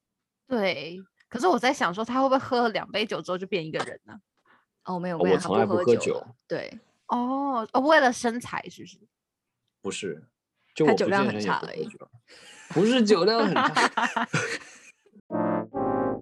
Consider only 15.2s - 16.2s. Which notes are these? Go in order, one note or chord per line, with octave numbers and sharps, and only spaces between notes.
A2 F3 A3 D4 D#4
G#1 A#2 C4 C#4 G4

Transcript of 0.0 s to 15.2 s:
对。可是我在想说，他会不会喝了两杯酒之后就变一个人呢？哦，没有，哦我从来不喝酒对，哦，哦，为了身材是不是？不是，就我他酒量很差而已不是酒量很差